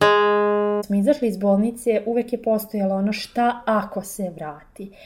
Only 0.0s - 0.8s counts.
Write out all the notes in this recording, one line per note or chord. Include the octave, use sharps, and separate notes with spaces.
G#3